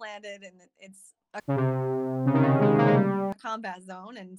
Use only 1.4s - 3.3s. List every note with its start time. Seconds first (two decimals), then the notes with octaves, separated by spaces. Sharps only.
1.48 C#3
1.56 C3
2.26 C#3
2.33 D#3
2.42 C#3
2.60 G#3
2.77 A#3
2.86 G#3
2.95 G3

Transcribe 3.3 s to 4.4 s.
combat zone, and